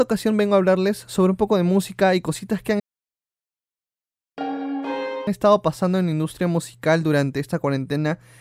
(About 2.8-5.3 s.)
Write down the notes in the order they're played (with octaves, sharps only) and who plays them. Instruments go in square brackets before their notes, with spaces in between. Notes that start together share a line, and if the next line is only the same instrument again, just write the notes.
[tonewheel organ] C#4 [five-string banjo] A#4 G5
[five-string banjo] G#4 [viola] C5 [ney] A#5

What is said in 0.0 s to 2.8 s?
ocasión vengo a hablarles sobre un poco de música y cositas que han